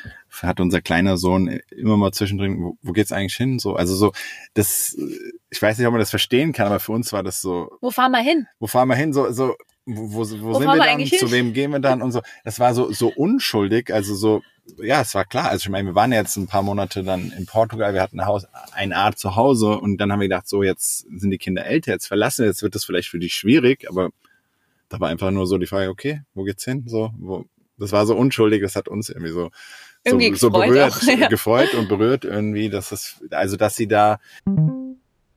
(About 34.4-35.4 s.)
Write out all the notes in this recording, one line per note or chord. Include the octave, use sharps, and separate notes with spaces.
G3
D#3
C4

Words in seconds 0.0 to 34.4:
hat unser kleiner Sohn immer mal zwischendrin, wo, wo geht's eigentlich hin? So, also so, das, ich weiß nicht, ob man das verstehen kann, aber für uns war das so. Wo fahren wir hin? Wo fahren wir hin? So, so, wo, wo, wo, wo sind wir dann? Zu wem gehen wir dann? Und so. Das war so, so unschuldig, also so, ja, es war klar. Also ich meine, wir waren jetzt ein paar Monate dann in Portugal, wir hatten ein Haus, eine Art zu Hause und dann haben wir gedacht, so jetzt sind die Kinder älter, jetzt verlassen, jetzt wird das vielleicht für die schwierig, aber da war einfach nur so die Frage, okay, wo geht's hin? So, wo, das war so unschuldig, das hat uns irgendwie so irgendwie so, so berührt, auch, ja. gefreut und berührt irgendwie, dass es, also dass sie da